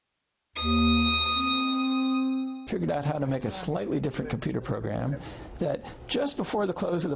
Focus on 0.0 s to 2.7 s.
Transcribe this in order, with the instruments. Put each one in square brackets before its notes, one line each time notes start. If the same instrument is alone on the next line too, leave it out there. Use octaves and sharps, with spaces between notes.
[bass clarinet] D#2 [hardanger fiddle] D#6
[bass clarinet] C4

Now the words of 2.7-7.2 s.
figured out how to make a slightly different computer program that just before the close of the